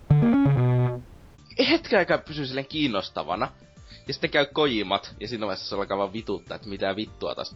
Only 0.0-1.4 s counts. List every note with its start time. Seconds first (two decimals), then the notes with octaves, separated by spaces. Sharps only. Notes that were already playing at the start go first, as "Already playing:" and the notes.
0.11 D3
0.22 A#3
0.34 C#4
0.45 C#3
0.57 B2